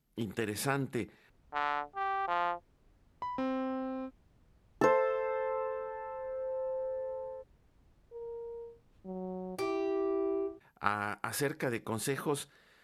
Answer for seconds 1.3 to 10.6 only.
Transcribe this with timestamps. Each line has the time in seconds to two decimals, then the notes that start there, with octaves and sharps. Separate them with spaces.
1.53 D3
1.96 G4
2.28 F3
3.22 B5
3.38 C4
4.81 A4 C5
8.12 A#4
9.05 F#3
9.59 E4 G4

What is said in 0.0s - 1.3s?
interesante